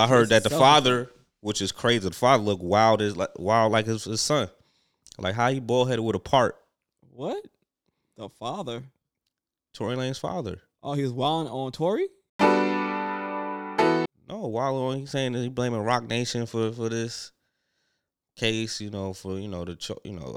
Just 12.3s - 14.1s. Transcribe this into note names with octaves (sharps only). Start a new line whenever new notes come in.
G3 B3 D4 F#4 A4
E3 B3 F#4 A4